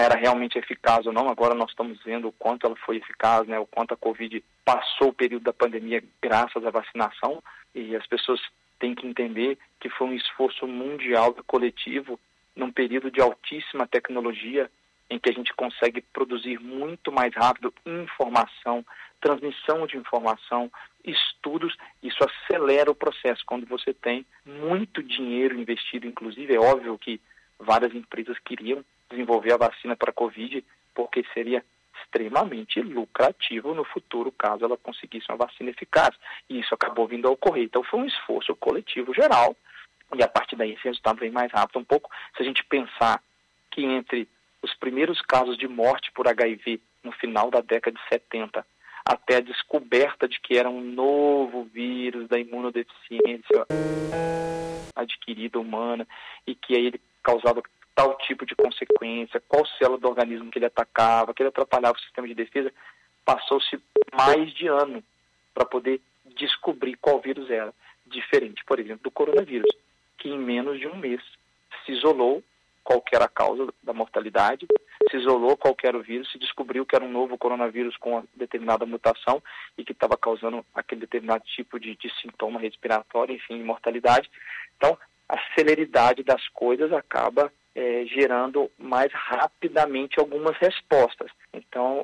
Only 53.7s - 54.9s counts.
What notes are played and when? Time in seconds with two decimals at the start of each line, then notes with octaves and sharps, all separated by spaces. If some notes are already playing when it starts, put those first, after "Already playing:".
Already playing: D#3 E4 A4 C5 D#5
54.12 E3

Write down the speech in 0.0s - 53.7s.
era realmente eficaz ou não. Agora nós estamos vendo o quanto ela foi eficaz, né, o quanto a Covid passou o período da pandemia graças à vacinação, e as pessoas têm que entender que foi um esforço mundial coletivo num período de altíssima tecnologia em que a gente consegue produzir muito mais rápido informação, transmissão de informação, estudos, isso acelera o processo. Quando você tem muito dinheiro investido, inclusive, é óbvio que várias empresas queriam desenvolver a vacina para a Covid, porque seria extremamente lucrativo no futuro caso ela conseguisse uma vacina eficaz. E isso acabou vindo a ocorrer. Então foi um esforço coletivo geral e a partir daí esse resultado vem mais rápido um pouco. Se a gente pensar que entre os primeiros casos de morte por HIV no final da década de 70 até a descoberta de que era um novo vírus da imunodeficiência